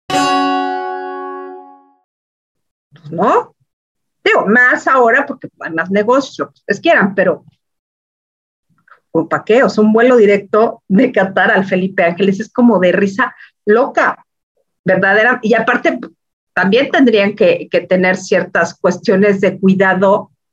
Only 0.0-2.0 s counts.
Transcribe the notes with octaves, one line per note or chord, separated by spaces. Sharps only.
C#4 F#4